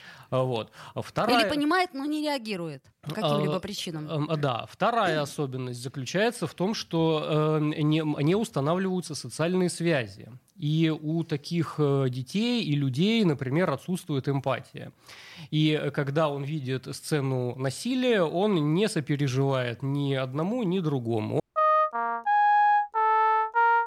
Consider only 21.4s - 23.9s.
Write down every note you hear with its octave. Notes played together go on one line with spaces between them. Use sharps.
D#5
A#3
G#5
A4
A#4